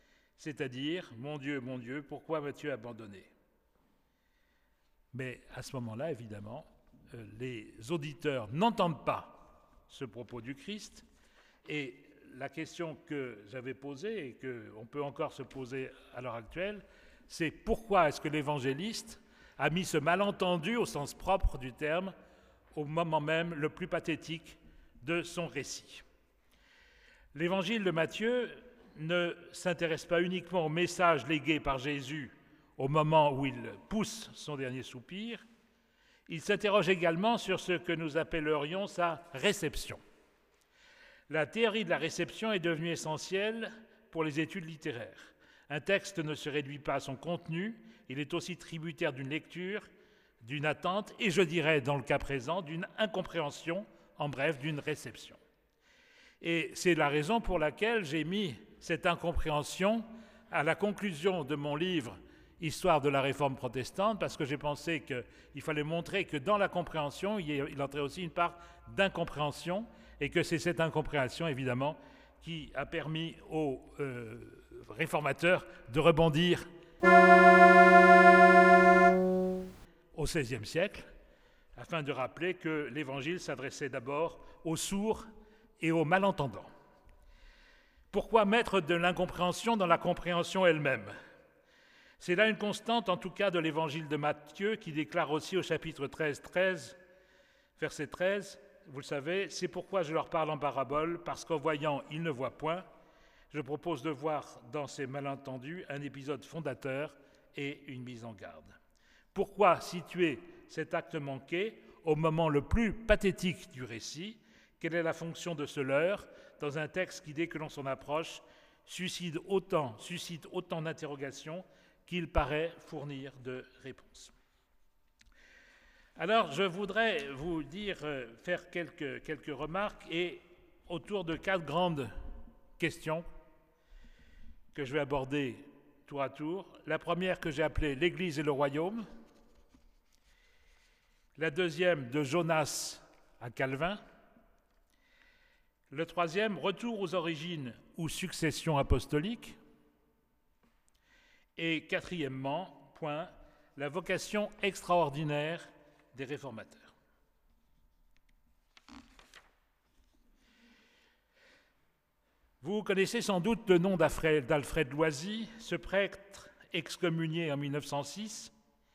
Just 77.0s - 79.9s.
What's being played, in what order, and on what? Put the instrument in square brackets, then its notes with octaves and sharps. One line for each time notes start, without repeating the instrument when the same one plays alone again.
[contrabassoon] F#3 [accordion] F4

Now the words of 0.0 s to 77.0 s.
c'est-à-dire Mon Dieu, mon Dieu, pourquoi m'as-tu abandonné? Mais à ce moment-là, évidemment, euh, les auditeurs n'entendent pas ce propos du Christ et la question que j'avais posée et qu'on peut encore se poser à l'heure actuelle, c'est pourquoi est-ce que l'évangéliste a mis ce malentendu au sens propre du terme au moment même le plus pathétique de son récit. L'évangile de Matthieu ne s'intéresse pas uniquement au message légué par Jésus au moment où il pousse son dernier soupir, il s'interroge également sur ce que nous appellerions sa réception. La théorie de la réception est devenue essentielle pour les études littéraires. Un texte ne se réduit pas à son contenu, il est aussi tributaire d'une lecture, d'une attente et, je dirais, dans le cas présent, d'une incompréhension en bref, d'une réception. Et c'est la raison pour laquelle j'ai mis cette incompréhension à la conclusion de mon livre Histoire de la réforme protestante, parce que j'ai pensé qu'il fallait montrer que dans la compréhension, il entrait aussi une part d'incompréhension, et que c'est cette incompréhension, évidemment, qui a permis aux euh, réformateurs de rebondir